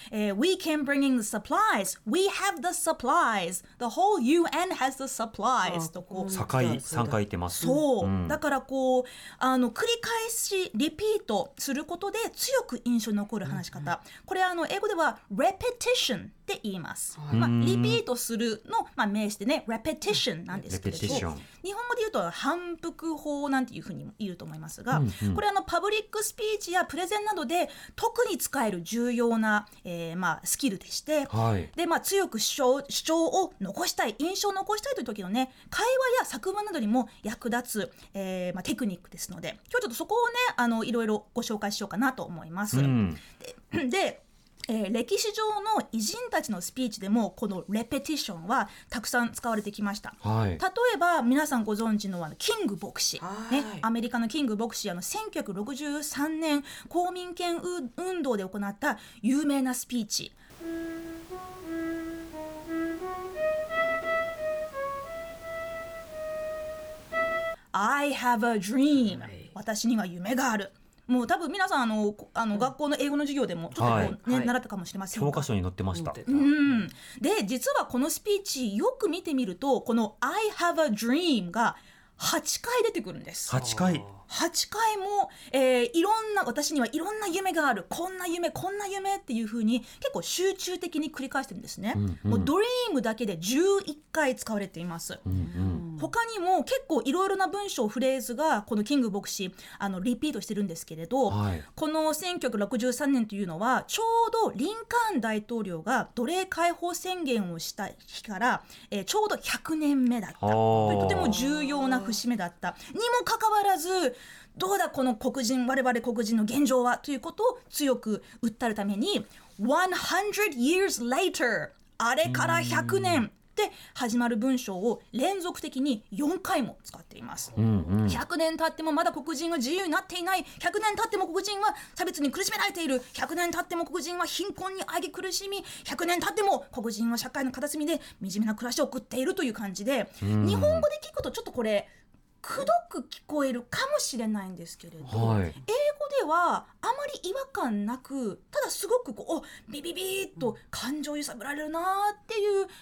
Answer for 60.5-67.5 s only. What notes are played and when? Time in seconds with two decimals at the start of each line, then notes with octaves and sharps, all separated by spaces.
60.60 E4
61.30 F#4
61.63 E4
62.32 D#4
62.66 E4
63.01 F#4
63.35 D#5
63.70 E5
64.04 E5
64.38 D#5
64.73 C#5
65.07 E5
65.41 E5
66.11 D#5
67.13 E5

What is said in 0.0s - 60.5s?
えー We can bring in the supplies. We have the supplies. The whole UN has the supplies. とこう3回、3回言ってます。そう、んだからこう あの繰り返しリピートすることで強く印象に残る話し方、これあの英語では repetition って言います、まあ、リピートするの、まあ、名詞でね repetition なんですけれど。日本語で言うと反復法なんていうふうにも言うと思いますが、これあのパブリックスピーチやプレゼンなどで特に使える重要な、えーまあ、スキルでして、はい。で、まあ、強く主張主張を残したい、印象を残したいという時のね、会話や作文などにも役立つ、えーまあ、テクニックですので、今日ちょっとそこをね、あの、いろいろご紹介しようかなと思います。うん。で、でえー歴史上の偉人たちのスピーチでも、このレペティションはたくさん使われてきました。はい例えば、皆さんご存知のあの、キング牧師。はいね、アメリカのキング牧師、あの、1963年、公民権運運動で行った有名なスピーチ。